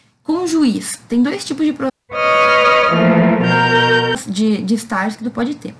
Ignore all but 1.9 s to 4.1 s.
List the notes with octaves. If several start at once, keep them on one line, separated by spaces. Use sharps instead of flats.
B4 C#5 D#5 D#6 F6
E3 F3 A3 A#3
B2 A#4 A#5 G6